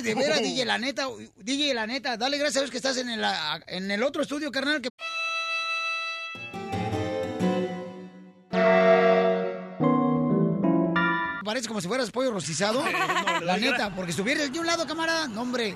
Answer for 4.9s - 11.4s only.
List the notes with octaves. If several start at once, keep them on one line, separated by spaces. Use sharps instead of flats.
E5
A#2
A3 G4
F#2 A2 A3 C4 D#4 G#4
C4 D#4 F#4 A4 C5
B3
F#3 D4 F#4 B4 C5
F#3 A#3 F#4 E5
D#3 B3 C#4 C#5 C6
E3 G3 A3
F3 C#4 E4 F4
B5 D6 F6 A6 A#6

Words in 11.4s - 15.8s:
parece como si fueras pollo rostizado. le la neta, porque estuvieras de un lado, camarada, no, hombre.